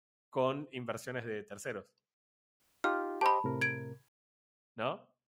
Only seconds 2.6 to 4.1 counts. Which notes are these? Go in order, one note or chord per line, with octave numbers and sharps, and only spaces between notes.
D#4 F4 G4 F6
G4 C5 D#5 A5 B5
A2 C3 A#4
G#6 D7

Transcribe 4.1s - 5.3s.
¿No?